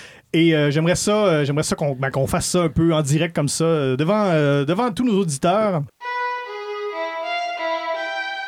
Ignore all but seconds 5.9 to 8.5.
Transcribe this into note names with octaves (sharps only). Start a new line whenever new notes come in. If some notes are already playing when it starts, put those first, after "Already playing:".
B4
G#4
E4
F5
E4
G5